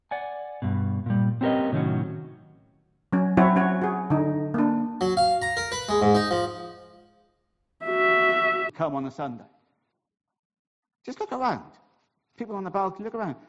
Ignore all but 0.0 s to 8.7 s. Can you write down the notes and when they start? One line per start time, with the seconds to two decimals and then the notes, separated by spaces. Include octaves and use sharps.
0.11 D5 F#5 G#5
0.62 G2 B2
1.06 A#2 G3
1.41 C4 C#4 G4 A#4 B4 D#5
1.72 A2 C3 D#3 F#3 C#4 F#4
3.13 F#3 C#4
3.37 F#3 C4 E4 F#4 C#5
3.56 C#4 F#4 C#5
3.82 F#4 G#4
4.10 D3 D#4
4.54 A#3 D4
5.01 F#3
5.17 F5
5.42 A#5
5.57 A#4
5.72 B4
5.89 G#3
6.02 G#2
6.15 D#4
6.31 F3
7.86 F#4 E5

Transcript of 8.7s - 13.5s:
come on a Sunday. Just look around. People on the balcony, look around.